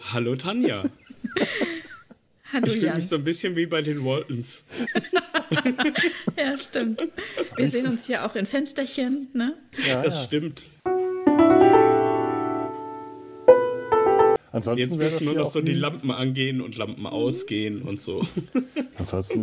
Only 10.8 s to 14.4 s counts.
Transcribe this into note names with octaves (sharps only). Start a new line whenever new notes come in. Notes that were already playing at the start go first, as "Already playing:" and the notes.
F#4
D4
E4
F#4
G4
A4
B4
A4
G4
A4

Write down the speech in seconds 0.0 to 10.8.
hallo Tanja. hallo ich fühle mich so ein bisschen wie bei den Waltons. ja, stimmt. Wir sehen uns hier auch in Fensterchen, ne? Ja, das ja. stimmt.